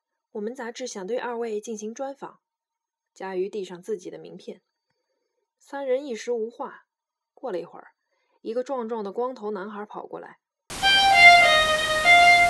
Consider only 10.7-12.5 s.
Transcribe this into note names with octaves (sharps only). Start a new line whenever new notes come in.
G5
F5
D#5
F5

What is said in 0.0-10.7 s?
我们杂志想对二位进行专访。佳瑜递上自己的名片，三人一时无话。过了一会儿，一个壮壮的光头男孩跑过来